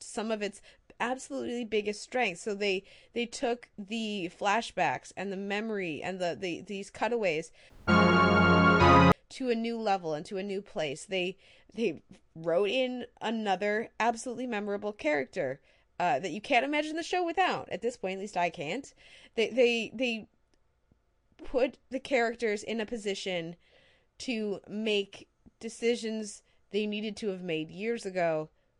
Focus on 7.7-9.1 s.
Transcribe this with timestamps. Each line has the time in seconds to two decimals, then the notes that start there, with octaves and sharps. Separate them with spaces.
7.87 F#2 F3 G#3 C#6 F6
8.79 F2 C#3 F3 G#3 B5 D#6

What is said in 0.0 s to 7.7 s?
Some of its absolutely biggest strengths. So they they took the flashbacks and the memory and the, the these cutaways